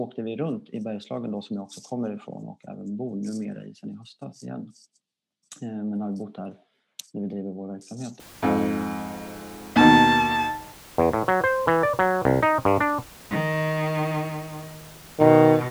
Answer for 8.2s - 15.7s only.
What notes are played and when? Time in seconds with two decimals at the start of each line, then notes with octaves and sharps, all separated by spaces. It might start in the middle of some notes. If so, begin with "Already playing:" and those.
8.42 F2 G#2
9.76 D#2 B2 D#3 A5
10.98 E2
11.13 A2
11.28 F#3
11.44 C5
11.67 E3
11.83 D5
11.99 F#3
12.25 C2
12.43 D#4
12.65 G2
12.80 D4
13.30 D#3
15.19 B2 D#3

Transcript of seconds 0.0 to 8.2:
åkte vi runt i Bergslagen då som jag också kommer ifrån och även bor numera i sen i höstas igen. Eh, men har bott här när vi driver vår verksamhet